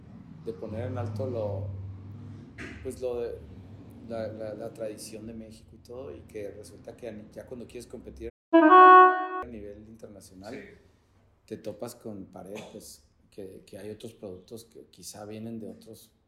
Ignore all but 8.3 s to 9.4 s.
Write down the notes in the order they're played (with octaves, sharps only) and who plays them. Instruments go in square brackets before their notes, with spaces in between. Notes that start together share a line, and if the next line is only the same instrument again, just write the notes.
[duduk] E4
D#4
F#4